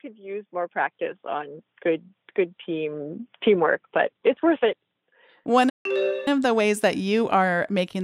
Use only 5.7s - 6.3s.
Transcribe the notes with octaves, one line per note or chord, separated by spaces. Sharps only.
G4
C5
D5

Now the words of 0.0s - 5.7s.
could use more practice on good good team teamwork, but it's worth it. One